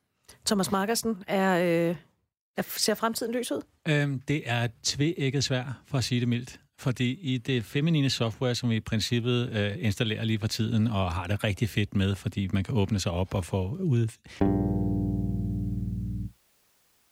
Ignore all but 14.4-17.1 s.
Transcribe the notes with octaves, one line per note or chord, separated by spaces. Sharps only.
A#1 G2